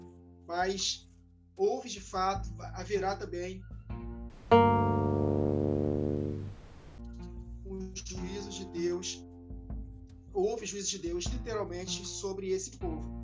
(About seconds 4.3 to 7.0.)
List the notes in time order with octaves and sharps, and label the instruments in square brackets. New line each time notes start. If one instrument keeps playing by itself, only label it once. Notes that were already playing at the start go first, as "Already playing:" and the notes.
[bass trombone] D2 [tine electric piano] G2 [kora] A#3